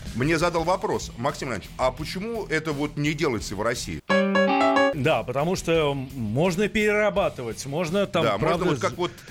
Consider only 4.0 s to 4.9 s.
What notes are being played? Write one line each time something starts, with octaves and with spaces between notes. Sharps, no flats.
G3 C#5
C#5
C#4 G4
E5
C#5